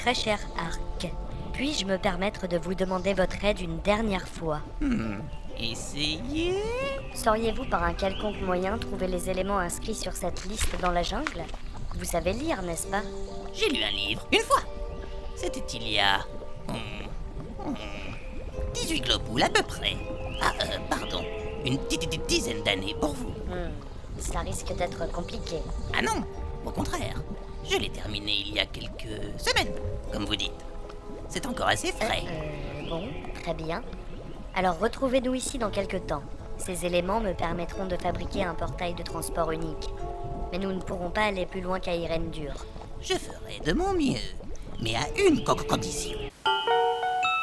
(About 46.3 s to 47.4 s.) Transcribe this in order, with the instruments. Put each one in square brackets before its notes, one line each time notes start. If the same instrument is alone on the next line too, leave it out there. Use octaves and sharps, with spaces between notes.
[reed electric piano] G4 F6 [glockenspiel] A5 F#7 G7
[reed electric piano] A#4 F#5
F#5
[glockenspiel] E6 E7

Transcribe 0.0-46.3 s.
Très cher Arc. Puis-je me permettre de vous demander votre aide une dernière fois? Essayez. Sauriez-vous par un quelconque moyen trouver les éléments inscrits sur cette liste dans la jungle? Vous savez lire, n'est-ce pas? J'ai lu un livre, une fois. C'était il y a... hmm, hmm, 18 globoules à peu près. Ah, euh, pardon. Une di- dizaine d'années pour vous. Hmm, Ça risque d'être compliqué. Ah non, au contraire. Je l'ai terminé il y a quelques semaines, comme vous dites. C'est encore assez frais. Euh, bon, très bien. Alors retrouvez-nous ici dans quelques temps. Ces éléments me permettront de fabriquer un portail de transport unique. Mais nous ne pourrons pas aller plus loin qu'à Irendur. Je ferai de mon mieux, mais à une co- condition.